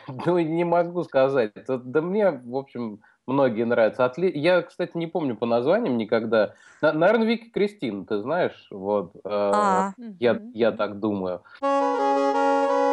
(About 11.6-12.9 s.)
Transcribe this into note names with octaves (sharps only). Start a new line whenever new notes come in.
C#4 C#5
B4
A#4
C#4 G#4
G#4
C#4 A#4
C#5
C#4 B4